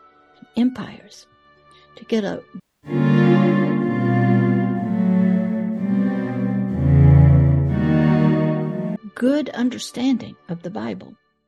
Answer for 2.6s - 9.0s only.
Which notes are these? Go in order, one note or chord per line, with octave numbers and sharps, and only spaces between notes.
D3 G3 A#3 C#4 F4
B2 G3 C4 F4
A2 F#3 A3
B2 G3 C4
E2 C#3 E3
D#3 G3 A#3 D#4 F#4
F3 A3